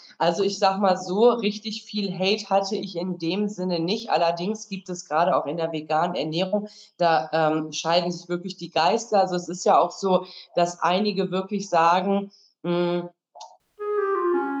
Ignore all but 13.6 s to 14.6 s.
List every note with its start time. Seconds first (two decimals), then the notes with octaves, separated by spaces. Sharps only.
13.80 G#4
13.98 G4
14.15 F4
14.34 C#4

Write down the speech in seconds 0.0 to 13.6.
also ich sag mal so, richtig viel Hate hatte ich in dem Sinne nicht. Allerdings gibt es gerade auch in der veganen Ernährung, da ähm, scheiden sich wirklich die Geister. Also es ist ja auch so, dass einige wirklich sagen, mh, hm,